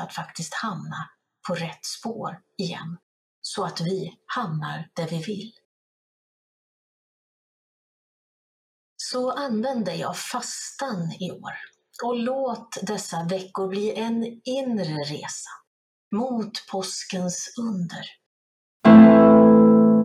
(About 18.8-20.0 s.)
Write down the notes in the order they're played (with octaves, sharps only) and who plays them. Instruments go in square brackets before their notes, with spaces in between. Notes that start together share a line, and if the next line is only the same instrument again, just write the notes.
[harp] A2 E3 A3 C4 E4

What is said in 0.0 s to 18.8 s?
att faktiskt hamna på rätt spår igen, så att vi hamnar där vi vill. Så använd dig av fastan i år och låt dessa veckor bli en inre resa mot påskens under.